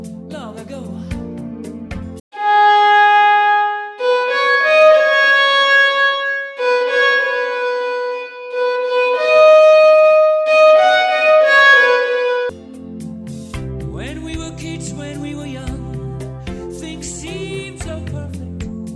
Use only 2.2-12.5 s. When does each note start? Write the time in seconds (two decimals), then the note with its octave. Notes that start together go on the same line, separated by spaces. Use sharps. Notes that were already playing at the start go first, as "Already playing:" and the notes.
2.37 G#4
3.99 B4
4.31 C#5
4.64 D#5
4.96 C#5
6.58 B4
6.90 C#5
7.22 B4
8.52 B4
8.85 B4
9.18 D#5
10.47 D#5
10.79 F#5
11.11 D#5
11.44 C#5
11.76 B4
12.08 B4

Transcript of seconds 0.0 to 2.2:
long ago.